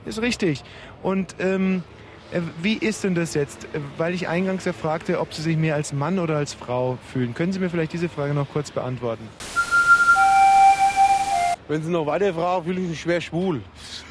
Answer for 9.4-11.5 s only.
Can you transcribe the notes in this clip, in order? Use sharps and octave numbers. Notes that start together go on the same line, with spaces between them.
F6
G5
F5